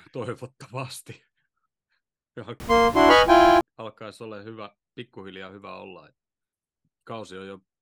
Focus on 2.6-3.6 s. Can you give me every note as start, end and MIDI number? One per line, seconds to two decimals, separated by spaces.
2.69 2.87 58
2.69 2.87 84
2.96 3.09 62
2.96 3.09 64
2.96 3.09 66
2.96 3.09 84
3.09 3.22 71
3.09 3.22 75
3.09 3.22 80
3.09 3.22 83
3.09 3.22 85
3.09 3.22 89
3.28 3.58 64
3.28 3.58 65
3.28 3.58 79
3.28 3.58 80